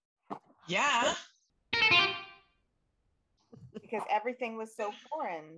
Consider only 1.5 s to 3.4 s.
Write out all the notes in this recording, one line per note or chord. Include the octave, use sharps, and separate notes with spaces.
A#4
A4
F4
G4